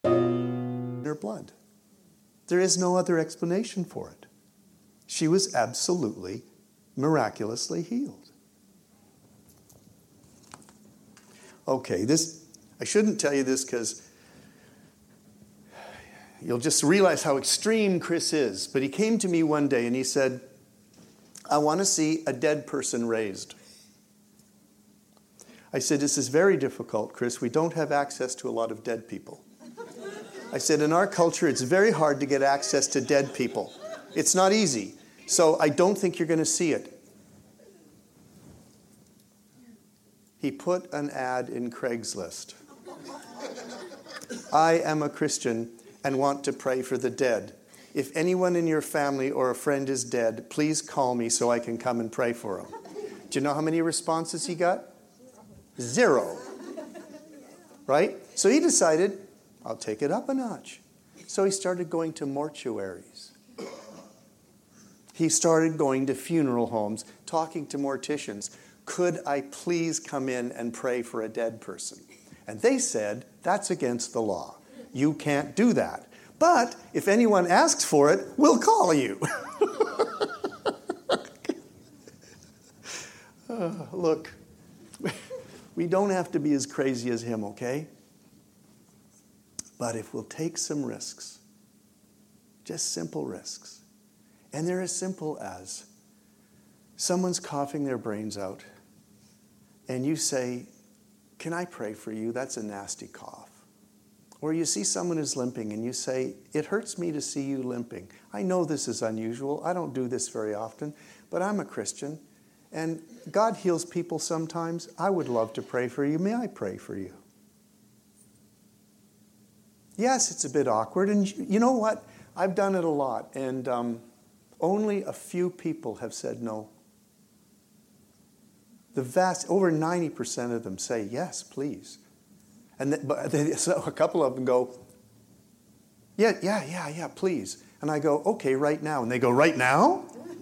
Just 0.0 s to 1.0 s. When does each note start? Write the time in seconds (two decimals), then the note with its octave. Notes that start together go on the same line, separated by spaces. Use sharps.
0.04 B2 F4 C#5 D#5